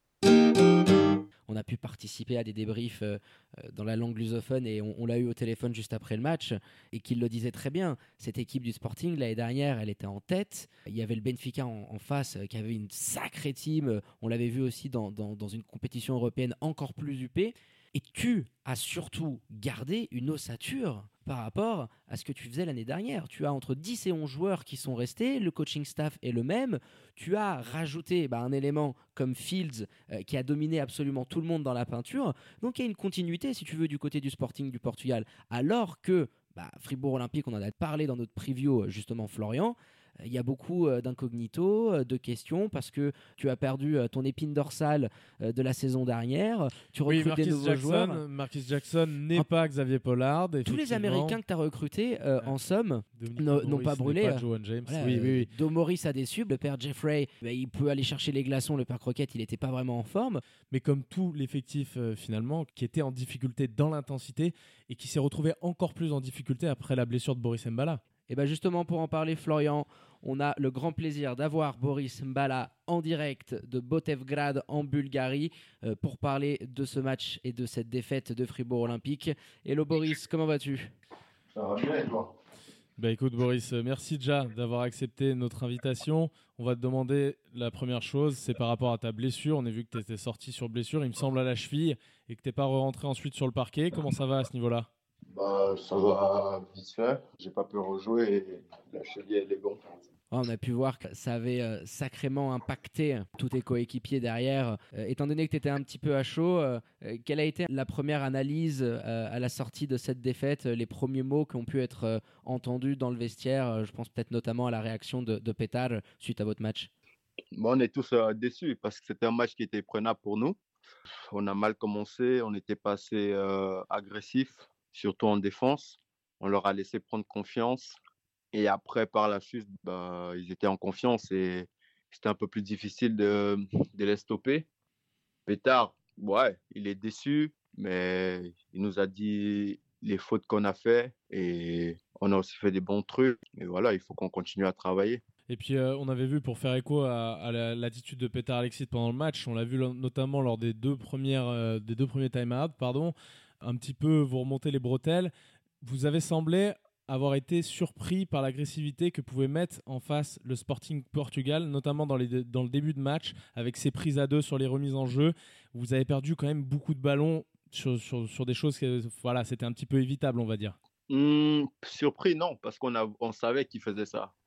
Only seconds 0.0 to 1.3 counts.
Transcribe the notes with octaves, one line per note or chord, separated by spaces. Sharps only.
D#3 A#3 D#4 G4
F3 D#4 G4
G2 D#3 G3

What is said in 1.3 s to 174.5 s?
on a pu participer à des débriefs euh, dans la langue lusophone et on, l'a eu au téléphone juste après le match, et qu'il le disait très bien, cette équipe du Sporting, l'année dernière, elle était en tête, il y avait le Benfica en, face, qui avait une sacrée team, on l'avait vu aussi dans, dans une compétition européenne encore plus huppée, et tu as surtout gardé une ossature par rapport à ce que tu faisais l'année dernière. Tu as entre 10 et 11 joueurs qui sont restés, le coaching staff est le même. Tu as rajouté bah, un élément comme Fields euh, qui a dominé absolument tout le monde dans la peinture. Donc il y a une continuité, si tu veux, du côté du Sporting du Portugal. Alors que bah, Fribourg Olympique, on en a parlé dans notre preview, justement, Florian il y a beaucoup euh, d'incognito, euh, de questions, parce que tu as perdu euh, ton épine dorsale de la saison dernière. Tu recrutes des nouveaux Jackson, joueurs. Marcus Jackson n'est pas Xavier Pollard. Tous les Américains que tu as recrutés, en somme, n'ont pas brûlé. Pas Joan James. Voilà, oui, oui, oui. Domoris a déçu. Le père Jeffrey, bah, il peut aller chercher les glaçons. Le père Croquette, il n'était pas vraiment en forme. Mais comme tout l'effectif, finalement, qui était en difficulté dans l'intensité et qui s'est retrouvé encore plus en difficulté après la blessure de Boris Mbala. Et bien justement pour en parler, Florian, on a le grand plaisir d'avoir Boris Mbala en direct de Botevgrad en Bulgarie euh, pour parler de ce match et de cette défaite de Fribourg Olympique. Hello Boris, comment vas-tu? Ça va bien et toi? Bah écoute Boris, euh, merci déjà d'avoir accepté notre invitation. On va te demander la première chose, c'est par rapport à ta blessure. On a vu que tu étais sorti sur blessure, il me semble à la cheville, et que t'es pas rentré ensuite sur le parquet. Comment ça va à ce niveau-là? Bah, ça va vite fait. J'ai pas pu rejouer et la cheville elle est bonne. On a pu voir que ça avait euh, sacrément impacté tous tes coéquipiers derrière. Euh, étant donné que tu étais un petit peu à chaud, euh, quelle a été la première analyse à la sortie de cette défaite, les premiers mots qui ont pu être entendus dans le vestiaire Je pense peut-être notamment à la réaction de, de Pétard suite à votre match? Bon, on est tous déçus parce que c'était un match qui était prenable pour nous. On a mal commencé, on n'était pas assez agressif surtout en défense. On leur a laissé prendre confiance. Et après, par la suite, bah, ils étaient en confiance et c'était un peu plus difficile de, les stopper. Pétard, ouais, il est déçu, mais il nous a dit les fautes qu'on a fait et on a aussi fait des bons trucs. Et voilà, il faut qu'on continue à travailler. Et puis euh, on avait vu pour faire écho à, l'attitude de Petar Alexis pendant le match, on l'a vu notamment lors des deux premières euh, des deux premiers time-out, pardon, un petit peu vous remonter les bretelles. Vous avez semblé avoir été surpris par l'agressivité que pouvait mettre en face le Sporting Portugal, notamment dans, le début de match, avec ses prises à deux sur les remises en jeu. Vous avez perdu quand même beaucoup de ballons sur, des choses que voilà, c'était un petit peu évitable, on va dire. Hmm, surpris, non, parce qu'on on savait qu'ils faisaient ça.